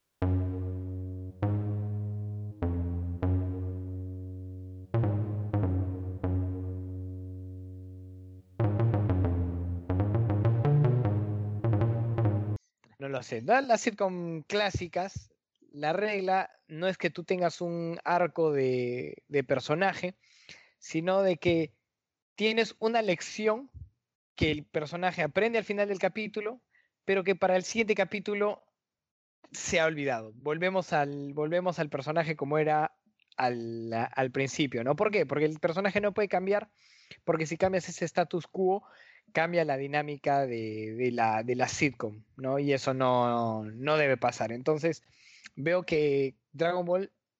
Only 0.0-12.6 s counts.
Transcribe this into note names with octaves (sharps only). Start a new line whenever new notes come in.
F#2
G#2
F2
F#2
A#2
G#2
G#2
F#2
F#2
A#2
G#2
A#2
G#2
F#2
F2
F#2
G#2
A#2
G#2
A#2
D3
B2
G#2
A#2
G#2
A#2
A#2
G#2